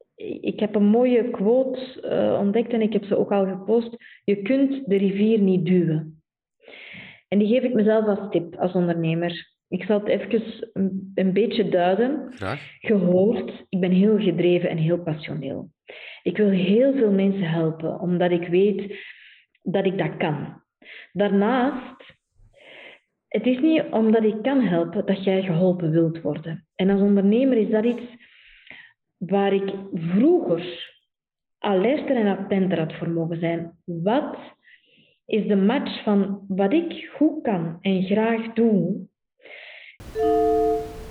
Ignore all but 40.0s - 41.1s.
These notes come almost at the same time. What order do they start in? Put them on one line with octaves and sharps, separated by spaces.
A4 F5 D#4